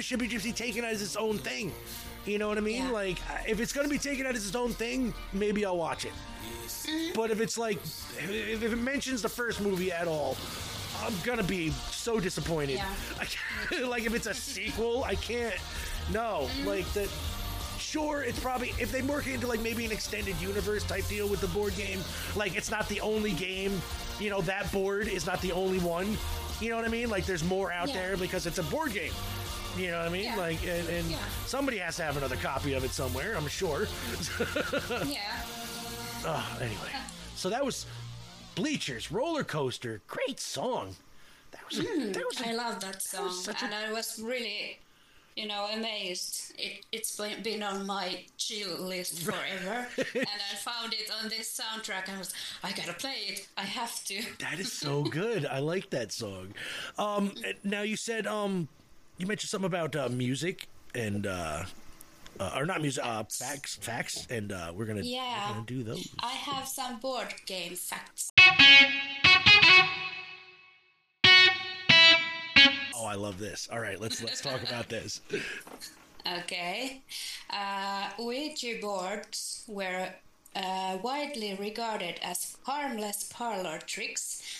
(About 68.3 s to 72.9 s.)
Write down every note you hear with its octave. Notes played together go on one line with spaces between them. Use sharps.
F#4
C#4
F#4
G#4
E4
F#4
F#4
E4
C#4